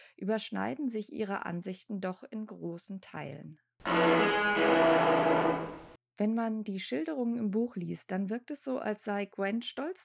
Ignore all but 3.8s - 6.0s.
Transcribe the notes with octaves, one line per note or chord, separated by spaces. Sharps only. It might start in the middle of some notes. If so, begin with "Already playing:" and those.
F2 E3
G#3
C#2 E3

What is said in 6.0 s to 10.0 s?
Wenn man die Schilderungen im Buch liest, dann wirkt es so, als sei Gwen stolz